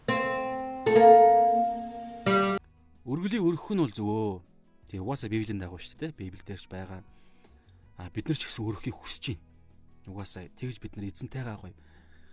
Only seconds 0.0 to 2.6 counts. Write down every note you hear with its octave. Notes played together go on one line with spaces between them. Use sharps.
C4
A3
A#3
G3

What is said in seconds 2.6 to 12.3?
Өргөлийг өргөх нь бол зөвөө. Тэгээ угаасаа Библийн дагуу шүү дээ. Библиэлдэрч байгаа. А бид нар ч гэсэн өргөхийг хүсэж байна. Угаасаа тэгж бид нар эзэнтэйгээ гоё